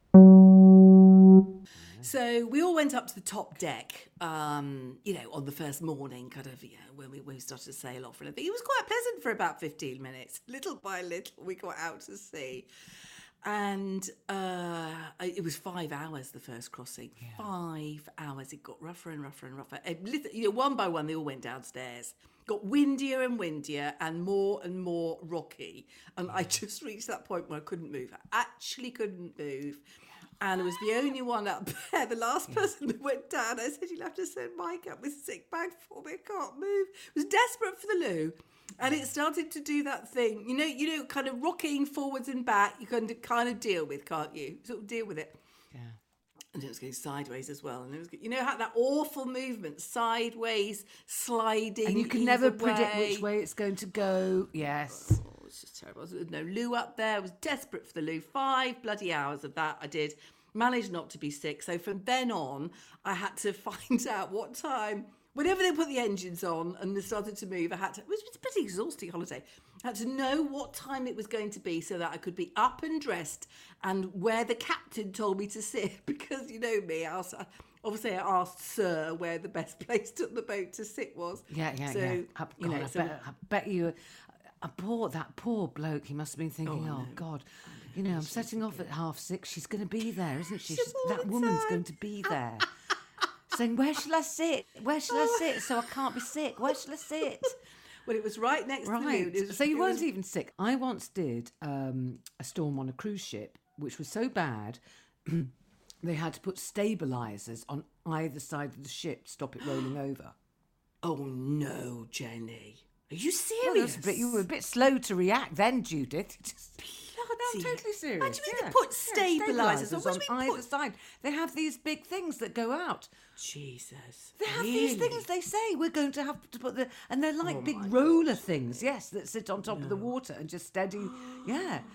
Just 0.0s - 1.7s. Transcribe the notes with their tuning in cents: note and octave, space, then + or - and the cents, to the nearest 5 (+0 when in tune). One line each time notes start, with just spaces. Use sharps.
F#3 +40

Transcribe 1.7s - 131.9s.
So we all went up to the top deck, um, you know, on the first morning, kind of, yeah, when we, when we started to sail off and everything. It was quite pleasant for about 15 minutes. Little by little, we got out to sea. And uh, it was five hours the first crossing. Five hours. It got rougher and rougher and rougher. It you know, one by one, they all went downstairs. Got windier and windier and more and more rocky. And I mm. just reached that point where I couldn't move. I actually couldn't move. And I was the only one up there. The last mm. person that went down, I said, You'll have to send Mike up with a sick bag for me. I can't move. I was desperate for the loo. And it started to do that thing, you know, you know, kind of rocking forwards and back. You can kind of deal with, can't you? Sort of deal with it. Yeah. And it was going sideways as well. And it was, you know, how that awful movement, sideways, sliding. And you can never predict which way it's going to go. Yes. Oh, it's just terrible. There was no loo up there. I was desperate for the loo. Five bloody hours of that I did. Managed not to be sick. So from then on, I had to find out what time. Whenever they put the engines on and they started to move, I had to. It was a pretty exhausting holiday. I had to know what time it was going to be so that I could be up and dressed and where the captain told me to sit. Because you know me, I asked, obviously I asked Sir where the best place to the boat to sit was. Yeah, yeah, so, yeah. I, you know, God, I, so- bet, I bet you. A poor that poor bloke. He must have been thinking, "Oh, oh God, you know, I'm setting off at half six. She's going to be there, isn't she? She's- that woman's going to be there." Saying, "Where shall I sit? Where shall I sit so I can't be sick? Where shall I sit?" Well, it was right next to. Right. It was- so you weren't was- even sick. I once did um, a storm on a cruise ship, which was so bad. They had to put stabilizers on either side of the ship to stop it rolling over. Oh no, Jenny. Are you Well, serious? a bit- you were a bit slow to react then, Judith. Just, no, I'm totally serious. How do you mean they yeah. put Yeah, stabilisers on? stabilisers What do on you mean either put- side? They have these big things that go out. Jesus. They have these things. They say we're going to have to put the, and they're like Oh big roller things. Yes, that sit on top of the water and just steady. yeah,